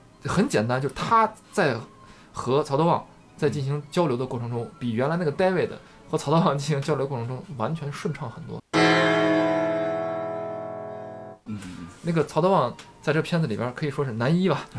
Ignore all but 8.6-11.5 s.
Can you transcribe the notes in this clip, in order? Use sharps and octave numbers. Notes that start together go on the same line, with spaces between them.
G#2 B2 E3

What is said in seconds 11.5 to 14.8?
嗯嗯嗯，那个曹德旺在这片子里边可以说是男一吧，